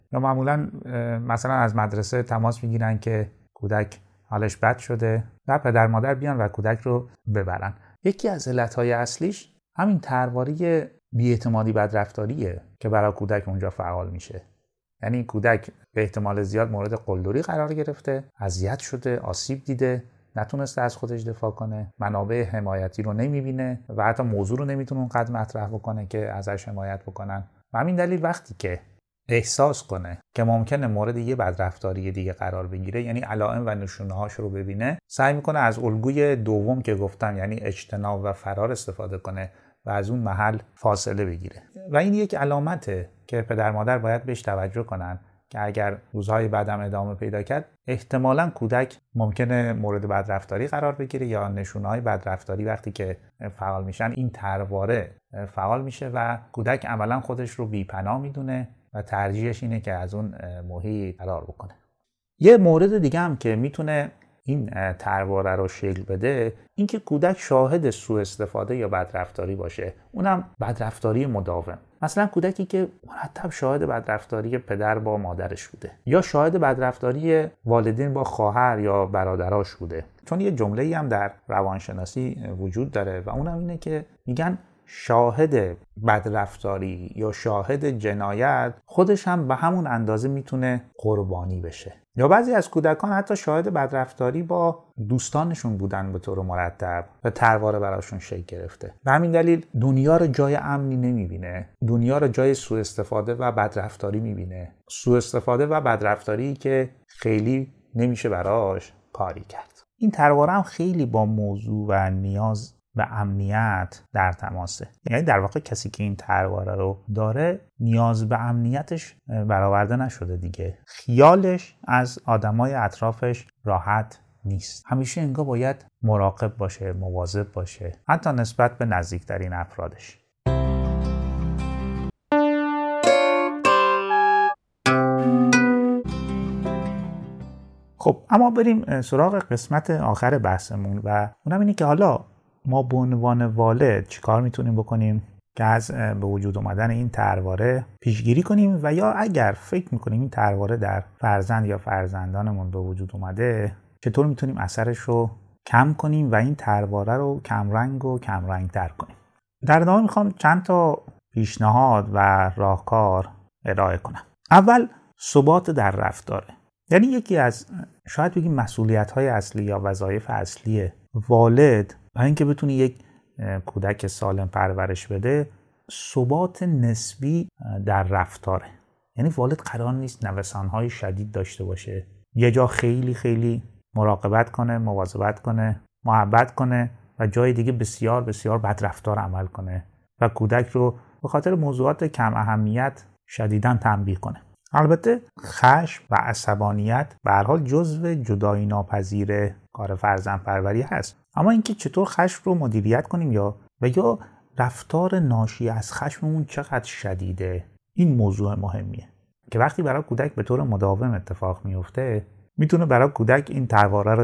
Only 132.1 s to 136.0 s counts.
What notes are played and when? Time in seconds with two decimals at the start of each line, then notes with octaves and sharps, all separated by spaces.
132.32 D4
133.03 F4 C#5
133.65 G3 C5 E7
134.10 G#5
134.86 C3
135.20 B3
135.53 B4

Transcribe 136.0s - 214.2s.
خب اما بریم سراغ قسمت آخر بحثمون و اونم اینه که حالا ما به عنوان والد چیکار می‌تونیم بکنیم؟ که از به وجود اومدن این ترواره پیشگیری کنیم و یا اگر فکر می‌کنیم این ترواره در فرزند یا فرزندانمون به وجود اومده چطور می‌تونیم اثرش رو کم کنیم و این ترواره رو کمرنگ و کمرنگ تر کنیم؟ در ادامه می‌خوام چند تا پیشنهاد و راهکار ارائه کنم. اول ثبات در رفتاره یعنی یکی از شاید بگیم مسئولیت های اصلی یا وظایف اصلی والد برای اینکه بتونی یک کودک سالم پرورش بده ثبات نسبی در رفتاره. یعنی والد قرار نیست نوسانهای شدید داشته باشه. یه جا خیلی خیلی مراقبت کنه مواظبت کنه محبت کنه و جای دیگه بسیار بسیار بدرفتار عمل کنه و کودک رو به خاطر موضوعات کم اهمیت شدیدا تنبیه کنه. البته خشم و عصبانیت به هر حال جزو جدایی ناپذیر کار فرزند پروری هست. اما اینکه چطور خشم رو مدیریت کنیم یا و یا رفتار ناشی از خشممون چقدر شدیده؟ این موضوع مهمیه. که وقتی برای کودک به طور مداوم اتفاق میفته می‌تونه برای کودک این ترواره رو